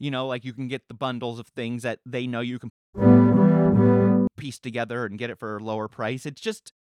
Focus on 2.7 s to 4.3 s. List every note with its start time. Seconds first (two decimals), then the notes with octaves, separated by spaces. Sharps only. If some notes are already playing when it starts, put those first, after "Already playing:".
2.98 A2 G3 B3
3.36 E3 G3 B3
3.73 A2 G3 B3